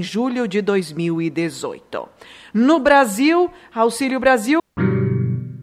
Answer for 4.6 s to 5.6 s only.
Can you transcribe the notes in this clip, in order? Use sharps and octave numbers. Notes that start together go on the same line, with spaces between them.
G2 B2 D3 E3 F#3 G3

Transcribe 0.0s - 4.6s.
julho de 2018. No Brasil, Auxílio Brasil,